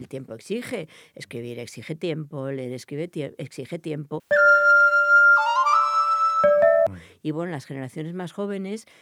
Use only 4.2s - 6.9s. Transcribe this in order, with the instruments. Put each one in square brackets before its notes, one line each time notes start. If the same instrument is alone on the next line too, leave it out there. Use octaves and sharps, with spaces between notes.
[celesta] D5 [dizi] A6
[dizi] F6
A5
A#5
C6
D6
E6
[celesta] D5
E5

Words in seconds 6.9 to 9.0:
Mm. Y bueno, las generaciones más jóvenes,